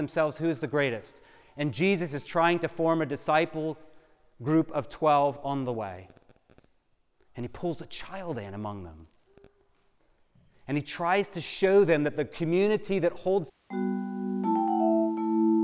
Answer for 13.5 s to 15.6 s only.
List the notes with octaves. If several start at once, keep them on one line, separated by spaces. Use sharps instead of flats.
G3 B3 F#4
A3 E4 A5
G5
F#5
E5
A3 E4